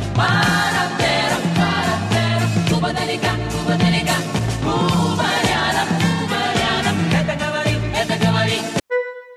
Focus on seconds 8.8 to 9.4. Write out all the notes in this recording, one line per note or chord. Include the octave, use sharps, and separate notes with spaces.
B4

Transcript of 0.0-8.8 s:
парапера, парапера, Куба далека, Куба далека, Куба рядом, Куба рядом, это говори, это говори,